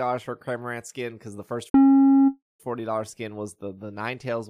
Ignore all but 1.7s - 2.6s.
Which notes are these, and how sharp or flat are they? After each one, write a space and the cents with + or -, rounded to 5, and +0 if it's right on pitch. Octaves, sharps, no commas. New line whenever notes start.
C#4 -30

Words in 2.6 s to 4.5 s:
forty dollars skin was the the Ninetales